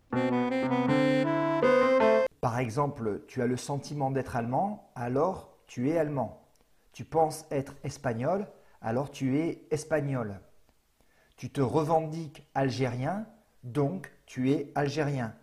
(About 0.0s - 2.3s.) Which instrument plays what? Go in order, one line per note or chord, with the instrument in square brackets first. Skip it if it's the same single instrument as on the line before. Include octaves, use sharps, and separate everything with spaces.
[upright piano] B2 [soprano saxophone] C4
[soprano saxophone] B3
C4
[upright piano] C3
[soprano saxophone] B3
[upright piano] D3 [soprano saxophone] C4
[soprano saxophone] E4
[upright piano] B3 [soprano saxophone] C5
[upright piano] C4
[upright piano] A3 [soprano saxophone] C5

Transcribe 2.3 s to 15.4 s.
Par exemple, tu as le sentiment d'être allemand, alors tu es allemand. Tu penses être espagnol, alors tu es espagnol. Tu te revendiques algérien, donc tu es algérien.